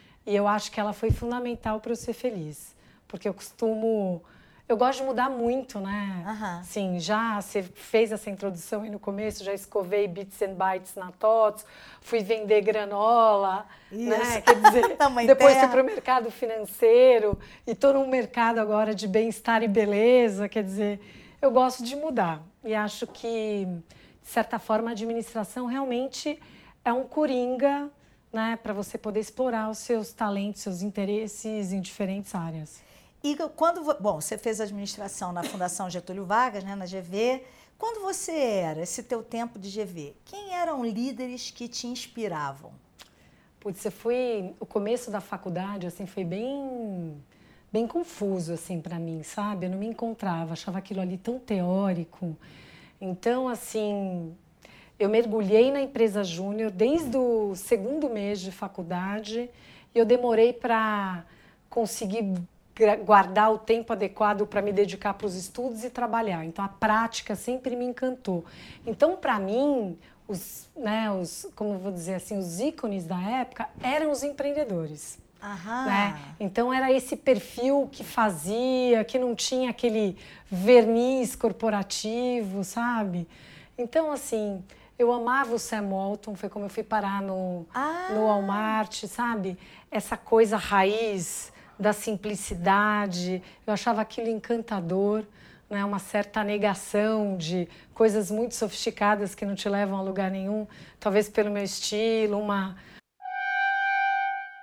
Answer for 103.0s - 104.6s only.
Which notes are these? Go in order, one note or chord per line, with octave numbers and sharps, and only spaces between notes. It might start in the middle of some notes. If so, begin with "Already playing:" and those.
F#5 G5